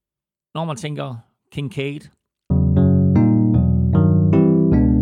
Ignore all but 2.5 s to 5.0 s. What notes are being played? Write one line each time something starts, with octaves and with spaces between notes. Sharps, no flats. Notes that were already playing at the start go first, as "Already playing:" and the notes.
Already playing: E2 C#3 F#3
F#2 C#3 F#3
A#2 G3 A#3 D#4
E2 B2 F#3
G2 D#3 F#3
E3 G3 C4 E4 G4
C#2 B2 G#3 B3 D4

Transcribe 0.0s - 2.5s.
Når man tænker Kincaid